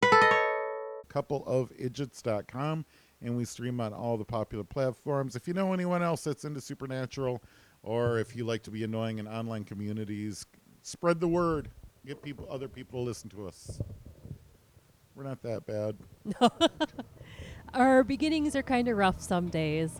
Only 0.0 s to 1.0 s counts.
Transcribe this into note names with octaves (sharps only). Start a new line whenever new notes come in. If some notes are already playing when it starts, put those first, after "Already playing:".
B4
A4
D#5
C#5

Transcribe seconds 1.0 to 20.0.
coupleofidiots.com, and we stream on all the popular platforms. If you know anyone else that's into supernatural, or if you like to be annoying in online communities, spread the word. Get people, other people to listen to us. We're not that bad. No. Our beginnings are kind of rough some days.